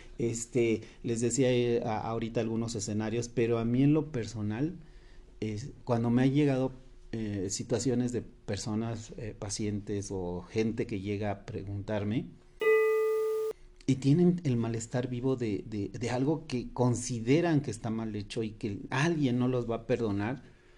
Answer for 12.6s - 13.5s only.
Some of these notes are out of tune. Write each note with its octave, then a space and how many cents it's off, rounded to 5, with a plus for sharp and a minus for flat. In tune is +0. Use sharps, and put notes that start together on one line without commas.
A4 -10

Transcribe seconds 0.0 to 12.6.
este, les decía eh, ahorita algunos escenarios, pero a mí en lo personal, es, cuando me ha llegado eh, situaciones de personas, eh, pacientes o gente que llega a preguntarme